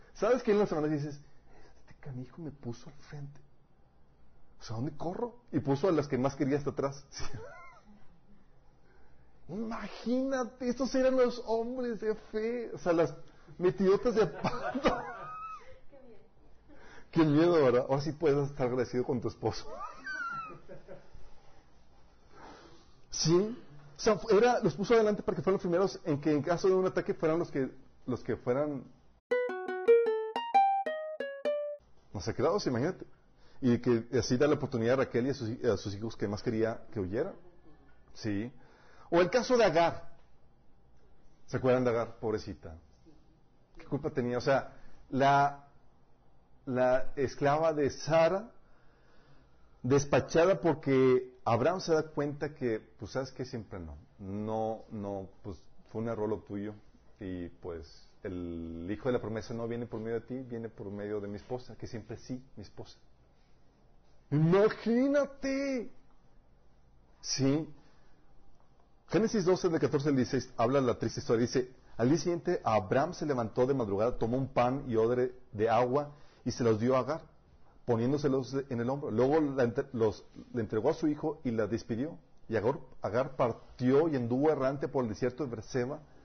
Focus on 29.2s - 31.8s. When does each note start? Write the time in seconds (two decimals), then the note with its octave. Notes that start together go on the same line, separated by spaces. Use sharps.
29.31 B4
29.49 F#4
29.68 F#4
29.88 A#4
30.06 A4
30.36 A#5
30.54 G5
30.86 D#5
31.20 C#5
31.45 D5